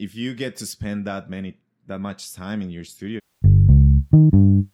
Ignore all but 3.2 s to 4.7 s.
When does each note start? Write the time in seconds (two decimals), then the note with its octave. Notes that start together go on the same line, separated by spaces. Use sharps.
3.44 G1
3.69 C#2
4.13 D#3
4.33 G2